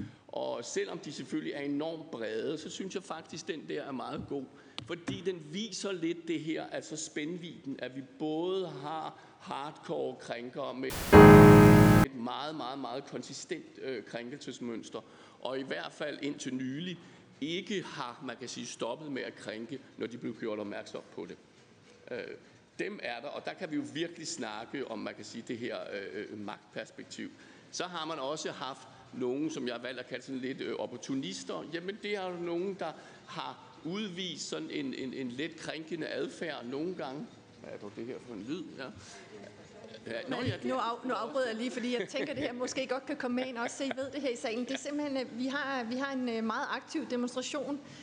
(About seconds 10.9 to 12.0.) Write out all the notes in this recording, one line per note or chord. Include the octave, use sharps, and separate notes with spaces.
A#1 G#2 D#3 G#4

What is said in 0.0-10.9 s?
Og selvom de selvfølgelig er enormt brede, så synes jeg faktisk, at den der er meget god. Fordi den viser lidt det her, altså spændviden, at vi både har hardcore krænkere med